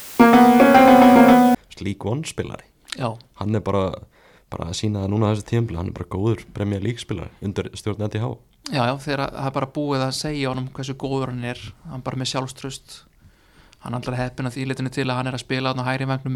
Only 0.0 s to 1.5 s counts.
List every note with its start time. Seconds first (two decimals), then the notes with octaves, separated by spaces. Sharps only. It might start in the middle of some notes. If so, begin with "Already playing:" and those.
0.19 A#3
0.33 B3
0.60 C#4
0.74 C4
0.88 B3
1.01 B3
1.16 A#3
1.28 B3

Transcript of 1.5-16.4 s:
League One spilari. Já, hann er bara, bara að sína það núna þessu tímpli, hann er bara góður Premier League spilari undir stjórn Eddie Howe já, já, þegar það er bara búið að segja honum hversu góður hann er hann bara með sjálfströst. Hann allar heppin að því litinu til að hann er að spila á hæri vagnum